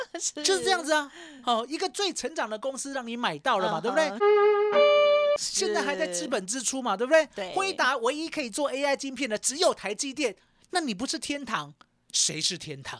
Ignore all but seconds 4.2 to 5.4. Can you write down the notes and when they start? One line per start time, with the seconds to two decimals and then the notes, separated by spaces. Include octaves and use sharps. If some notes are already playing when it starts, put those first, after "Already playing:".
Already playing: G#4
4.72 D5